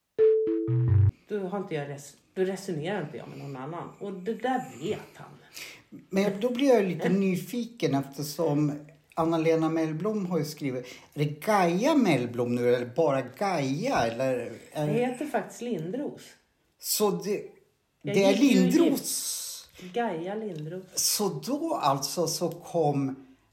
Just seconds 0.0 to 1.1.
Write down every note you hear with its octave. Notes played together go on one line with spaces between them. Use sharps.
A4
E4
B2
G2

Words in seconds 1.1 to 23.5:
då, har inte jag res, då resonerar inte jag med någon annan och det där vet han. Men då blir jag lite nyfiken eftersom Anna-Lena Mellblom har ju skrivit. Är det Gaia Mellblom nu eller bara Gaia? Eller, Det är, heter faktiskt Lindros. så det, det är Lindros? Gaia Lindros. Så då alltså så kom...